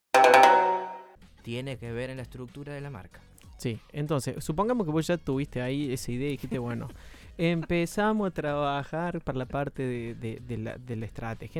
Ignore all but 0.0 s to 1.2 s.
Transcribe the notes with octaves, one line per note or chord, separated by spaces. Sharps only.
C3
B2
C3
F#3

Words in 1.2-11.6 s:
tiene que ver en la estructura de la marca. Sí, entonces, supongamos que vos ya tuviste ahí esa idea y dijiste, bueno, empezamos a trabajar para la parte de, de- de la, de la estrategia.